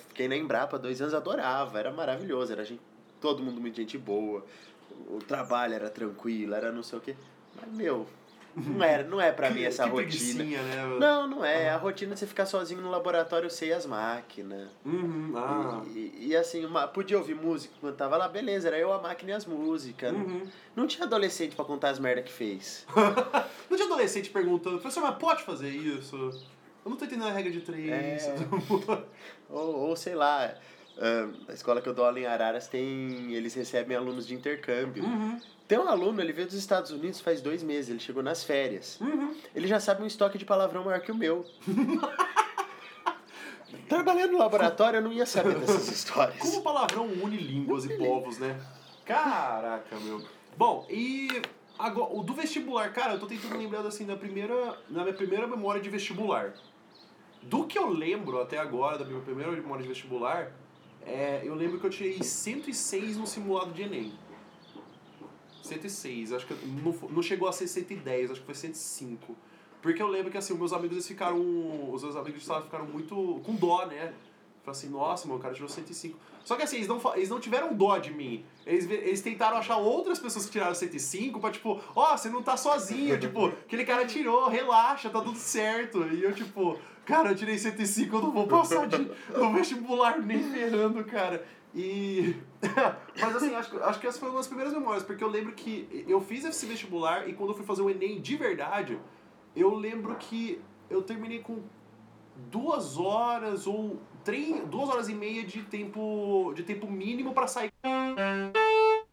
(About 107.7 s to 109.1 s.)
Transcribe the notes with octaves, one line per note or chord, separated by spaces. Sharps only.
C4
G3
A4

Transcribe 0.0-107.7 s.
Fiquei na Embrapa dois anos, adorava. Era maravilhoso. Era gente, todo mundo muito gente boa. O trabalho era tranquilo, era não sei o quê. Mas, meu, não, era, não é pra mim essa rotina. né? Não, não é. A rotina de você ficar sozinho no laboratório, eu sei as máquinas. Uhum. Ah. E, e, assim, uma, podia ouvir música quando tava lá, beleza, era eu, a máquina e as músicas. Uhum. Não tinha adolescente pra contar as merda que fez. Não tinha adolescente perguntando, professor, mas pode fazer isso? Eu não tô entendendo a regra de três. É. ou, ou sei lá, ah, a escola que eu dou aula em Araras tem. Eles recebem alunos de intercâmbio. Uhum. Tem um aluno, ele veio dos Estados Unidos faz dois meses, ele chegou nas férias. Uhum. Ele já sabe um estoque de palavrão maior que o meu. Trabalhando no laboratório, eu não ia saber dessas histórias. Como palavrão une línguas e povos, né? Caraca, meu. Bom, e agora, o do vestibular, cara, eu tô tentando lembrar assim da primeira, na minha primeira memória de vestibular. Do que eu lembro até agora da minha primeira memória de vestibular, é, eu lembro que eu tirei 106 no simulado de ENEM. 106, acho que não, não chegou a ser 110, acho que foi 105. Porque eu lembro que assim, meus amigos eles ficaram. Os meus amigos de sala ficaram muito com dó, né? Falaram assim, nossa, mano, o cara tirou 105. Só que assim, eles não, eles não tiveram dó de mim. Eles, eles tentaram achar outras pessoas que tiraram 105 pra, tipo, ó, você não tá sozinho. tipo, aquele cara tirou, relaxa, tá tudo certo. E eu, tipo, cara, eu tirei 105, eu não vou passar de, no vestibular nem ferrando, cara. E. Mas assim, acho, acho que essa foi uma das primeiras memórias, porque eu lembro que eu fiz esse vestibular e quando eu fui fazer o Enem de verdade, eu lembro que eu terminei com duas horas ou três, duas horas e meia de tempo, de tempo mínimo pra sair